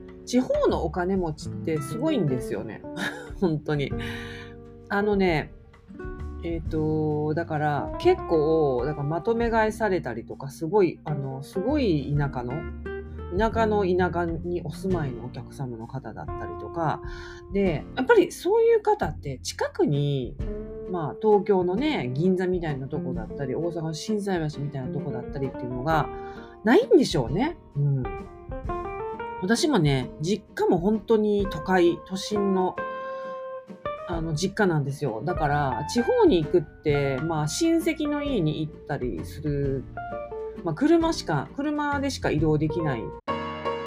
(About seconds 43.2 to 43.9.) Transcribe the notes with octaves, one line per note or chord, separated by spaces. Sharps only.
F2 D#3 A#3 A#4 C#5
A#4 C#5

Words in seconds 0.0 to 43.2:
地方のお金持ちってすごいんですよね。本当に。あのね、えっ、ー、と、だから結構、だからまとめ買いされたりとか、すごい、あの、すごい田舎の、田舎の田舎にお住まいのお客様の方だったりとか、で、やっぱりそういう方って近くに、まあ東京のね、銀座みたいなとこだったり、大阪の心斎橋みたいなとこだったりっていうのがないんでしょうね。うん。私もね、実家も本当に都会、都心のあの、実家なんですよ。だから、地方に行くって、まあ、親戚の家に行ったりする、まあ、車しか、車でしか移動できない